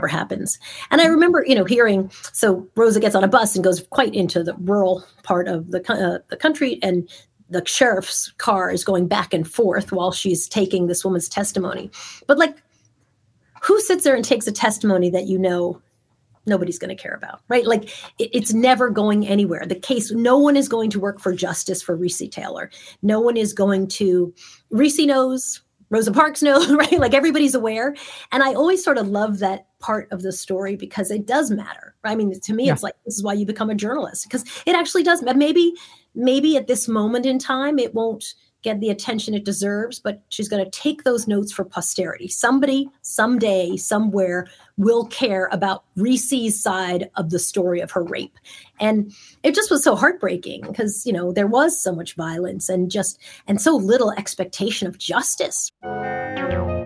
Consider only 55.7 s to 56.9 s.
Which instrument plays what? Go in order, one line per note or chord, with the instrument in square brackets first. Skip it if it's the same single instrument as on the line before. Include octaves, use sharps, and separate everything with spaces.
[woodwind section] F2 C#3 F#5 [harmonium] G#3
[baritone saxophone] C4
[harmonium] G#2
[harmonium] A#2 F3 [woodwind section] F#3 [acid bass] C#4
[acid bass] F2
[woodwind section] D#5